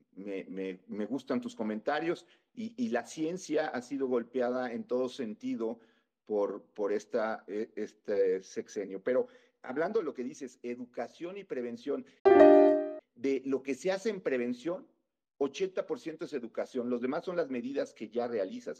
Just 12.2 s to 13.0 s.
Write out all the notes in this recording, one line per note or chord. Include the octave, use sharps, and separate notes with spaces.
D4 F4 G4 D#5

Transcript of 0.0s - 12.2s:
me, me, me, gustan tus comentarios y, y, la ciencia ha sido golpeada en todo sentido por, por esta, e, este sexenio. Pero hablando de lo que dices, educación y prevención,